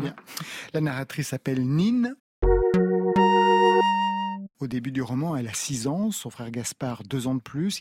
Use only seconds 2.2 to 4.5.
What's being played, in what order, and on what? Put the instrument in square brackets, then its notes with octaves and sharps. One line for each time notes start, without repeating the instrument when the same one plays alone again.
[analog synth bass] F#1 [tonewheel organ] F#4 A#4
[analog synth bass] F#3
[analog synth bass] G3 [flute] A#5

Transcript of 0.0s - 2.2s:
bien. La narratrice s'appelle Nine.